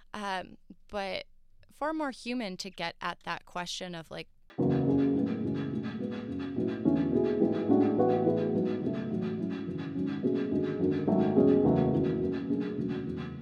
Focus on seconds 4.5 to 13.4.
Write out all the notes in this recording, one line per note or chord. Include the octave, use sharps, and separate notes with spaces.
F#1 E2 C#3 F#3
F#2 C#3 F#3 C#4 G#4
A2 G#3 B3
F#1 F#2 E3 G#3 C#4
B1 A2 G#3
B1 A2 G#3 B3
F#1 F#2 C#3
B1 A2 F#3 B3 E4
E2 D3 A3 C#4 E4
B2 A3 E4 G#4
A1 G#2 E3 G#3
A2 G#3 D4 F#4
A1 A2 E3 B3 F#4
A2 E3 B3 E4 G#4
G#2 F#3 B3
C#2 B2 A3
A1 A2 F#3
G#2 F#3 C#4 E4
G#1 F#2 C#3 E3
G#1 G#2 F#3 C#4
B2 A3 C#4 G#4
G#1 F#2 D3 G#3
G#1 F#2 D3
G#1 G#2 F#3 A3
E2 B2 G#3 C#4 G#4
F#1 E2 C#3 F#3 A3
G#1 F#2 E3
F#2 C#3 F#3 B3
B2 A3 D4 G#4
E1 D2 C#3 F#3
F#1 E2 B2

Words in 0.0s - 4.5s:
um, but far more human to get at that question of like